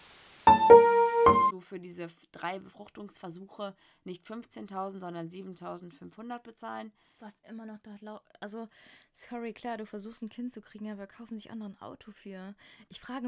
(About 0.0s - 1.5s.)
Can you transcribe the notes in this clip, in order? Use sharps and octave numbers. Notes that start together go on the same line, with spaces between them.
A5
A#4
C6